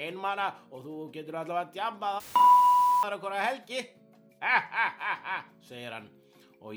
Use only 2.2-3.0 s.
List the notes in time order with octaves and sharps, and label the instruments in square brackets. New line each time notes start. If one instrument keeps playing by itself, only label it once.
[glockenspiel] B5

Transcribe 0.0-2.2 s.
einmana og þú getur allavega djambað